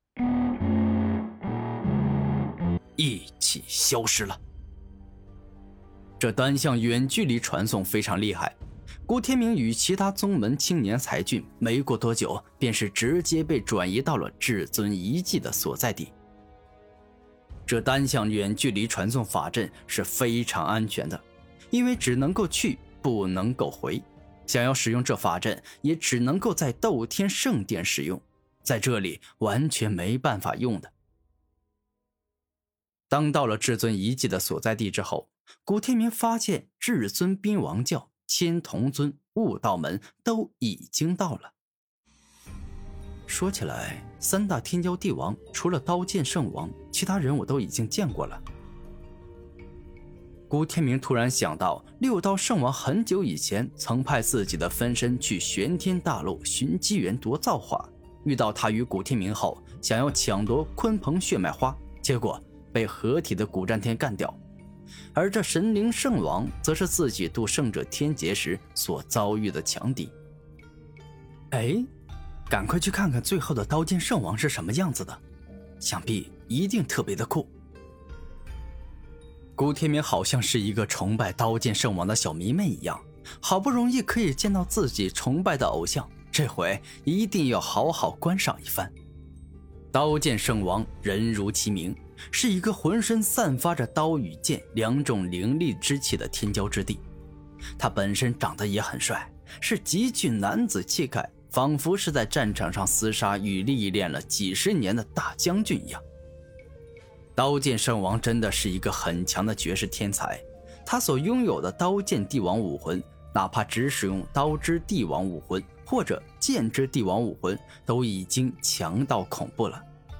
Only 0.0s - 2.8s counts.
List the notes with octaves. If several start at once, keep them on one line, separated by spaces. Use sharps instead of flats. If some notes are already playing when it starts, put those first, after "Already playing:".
D#1 B3
F#2 A3 C#4
A#2 G3
E2 C#3 F#3 G#3
F2 F3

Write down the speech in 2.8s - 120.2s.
一起消失了。这单向远距离传送非常厉害。古天明与其他宗门青年才俊，没过多久，便是直接被转移到了至尊遗迹的所在地。这单向远距离传送法阵是非常安全的，因为只能够去，不能够回。想要使用这法阵，也只能够在斗天圣殿使用，在这里完全没办法用的。当到了至尊遗迹的所在地之后，古天明发现至尊兵王教。千童尊、悟道门都已经到了。说起来，三大天骄帝王除了刀剑圣王，其他人我都已经见过了。古天明突然想到，六道圣王很久以前曾派自己的分身去玄天大陆寻机缘夺造化，遇到他与古天明后，想要抢夺鲲鹏血脉花，结果被合体的古战天干掉。而这神灵圣王，则是自己渡圣者天劫时所遭遇的强敌。哎，赶快去看看最后的刀剑圣王是什么样子的，想必一定特别的酷。古天明好像是一个崇拜刀剑圣王的小迷妹一样，好不容易可以见到自己崇拜的偶像，这回一定要好好观赏一番。刀剑圣王，人如其名。是一个浑身散发着刀与剑两种凌厉之气的天骄之地，他本身长得也很帅，是极具男子气概，仿佛是在战场上厮杀与历练了几十年的大将军一样。刀剑圣王真的是一个很强的绝世天才，他所拥有的刀剑帝王武魂，哪怕只使用刀之帝王武魂或者剑之帝王武魂，都已经强到恐怖了。